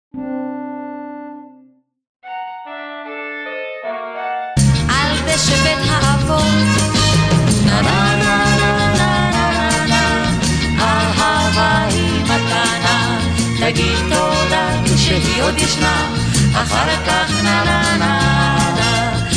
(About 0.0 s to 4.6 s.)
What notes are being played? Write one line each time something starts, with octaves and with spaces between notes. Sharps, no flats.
C4 D4
F#5 A#5
D4 E5
D4 A4 A5
C5 D#5
A#3 F#4 E5
D#5 F#5 A5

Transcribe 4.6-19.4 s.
על דשא בית האבות. אהבה היא תגיד תודה שהיא עוד ישנה. אחר כך נה נה נה נה.